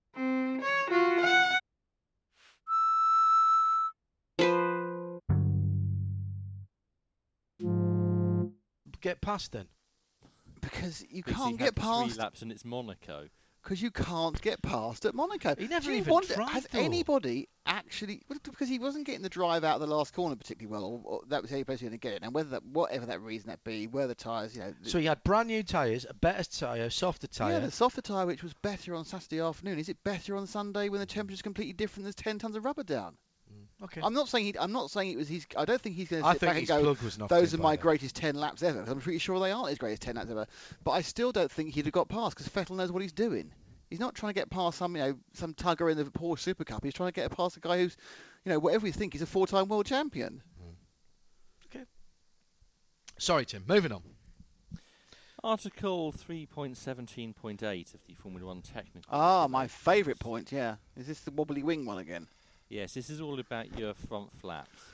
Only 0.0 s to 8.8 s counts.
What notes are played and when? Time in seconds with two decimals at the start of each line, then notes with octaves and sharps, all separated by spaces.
0.16 C4
0.62 C#5
0.91 F4 F#4
1.21 F#5
2.68 E6
4.39 F3 B4 C5
5.29 G2 D3 F#3
7.62 G#2 F3